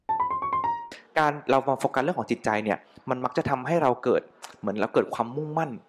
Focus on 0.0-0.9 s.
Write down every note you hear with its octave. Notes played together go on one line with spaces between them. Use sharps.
A5
B5
C6
C#6
C6
A#5